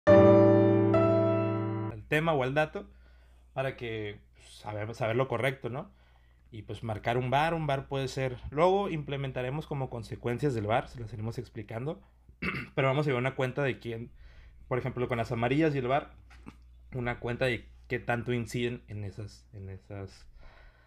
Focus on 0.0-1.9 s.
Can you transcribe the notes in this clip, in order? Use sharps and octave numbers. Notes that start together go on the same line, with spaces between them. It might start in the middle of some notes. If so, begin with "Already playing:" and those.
A2 G3 D4 D5
E5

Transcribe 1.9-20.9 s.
al tema o al dato para que pues, saber, saber lo correcto, ¿no? Y pues marcar un bar, un bar puede ser... Luego implementaremos como consecuencias del bar, se las iremos explicando. Pero vamos a llevar una cuenta de quién, por ejemplo, con las amarillas y el bar, una cuenta de qué tanto inciden en esas, en esas